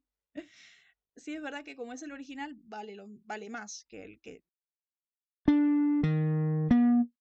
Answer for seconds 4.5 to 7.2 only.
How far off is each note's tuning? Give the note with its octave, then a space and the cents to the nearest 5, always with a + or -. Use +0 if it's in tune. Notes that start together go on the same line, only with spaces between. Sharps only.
D4 -5
D#3 -5
B3 -45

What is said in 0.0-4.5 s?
sí, es verdad que como es el original, vale, lo, vale más que el que